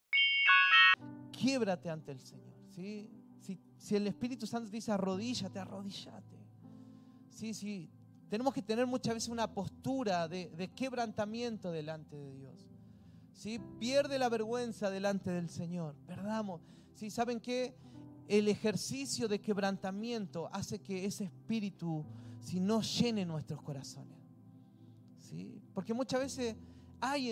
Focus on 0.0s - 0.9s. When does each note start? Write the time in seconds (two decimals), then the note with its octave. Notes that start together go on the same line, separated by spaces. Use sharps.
0.13 C#7 F7 G7
0.46 C#6 F#6 G#6 C#7 E7
0.71 E6 A#6 E7 G7